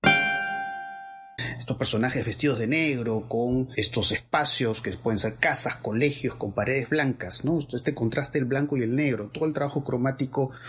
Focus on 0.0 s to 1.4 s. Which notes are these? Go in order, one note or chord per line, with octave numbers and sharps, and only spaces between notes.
F5 G5